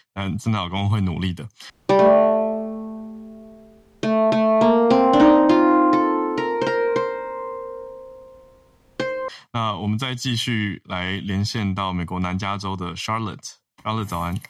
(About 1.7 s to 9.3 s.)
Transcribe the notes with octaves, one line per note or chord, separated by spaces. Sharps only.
G3
A3
A3
A3
A#3
C4
D4
D#4
F4
A4
A#4
C5
A#4
C5
C5